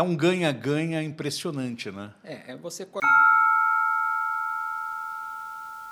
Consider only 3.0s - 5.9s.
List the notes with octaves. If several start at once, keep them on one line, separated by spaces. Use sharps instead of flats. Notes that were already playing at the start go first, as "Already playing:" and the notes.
A5 E6 F6 C#7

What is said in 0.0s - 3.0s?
um ganha-ganha impressionante, né? É, é você